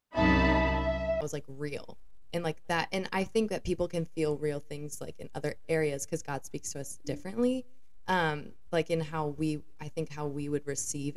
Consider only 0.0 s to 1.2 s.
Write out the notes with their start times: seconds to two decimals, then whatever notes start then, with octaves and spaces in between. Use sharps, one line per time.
0.15 C2 F#2 D#4 E5 A5 B5
0.74 E5